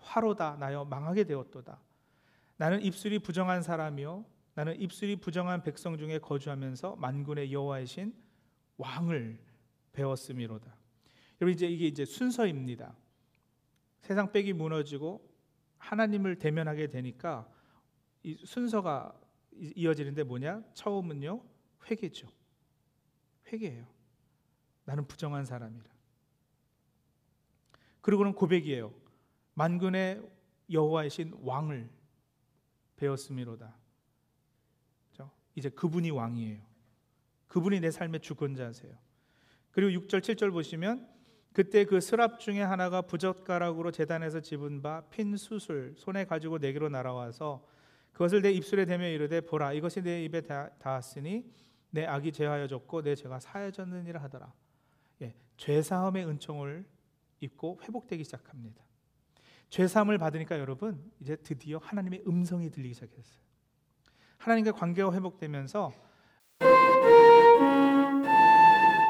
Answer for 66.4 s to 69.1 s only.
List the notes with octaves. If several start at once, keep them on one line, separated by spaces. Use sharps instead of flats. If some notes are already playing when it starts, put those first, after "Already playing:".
C5
A#4
C#4
A5